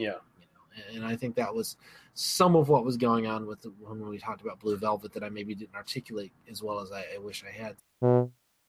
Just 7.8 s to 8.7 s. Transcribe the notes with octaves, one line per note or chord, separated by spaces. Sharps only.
B2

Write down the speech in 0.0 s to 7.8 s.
Yeah. And I think that was some of what was going on with the, when we talked about Blue Velvet that I maybe didn't articulate as well as I, I wish I had.